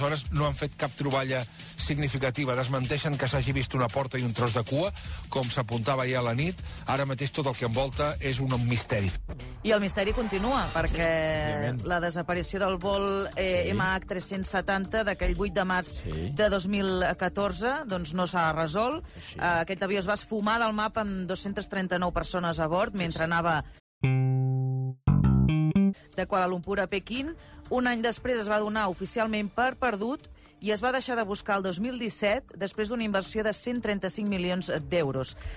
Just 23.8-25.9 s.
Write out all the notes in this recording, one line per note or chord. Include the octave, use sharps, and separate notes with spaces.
C3
F#1
C2
D#3
G3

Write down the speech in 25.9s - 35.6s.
de Kuala Lumpur a Pequín. Un any després es va donar oficialment per perdut i es va deixar de buscar el 2017 després d'una inversió de 135 milions d'euros.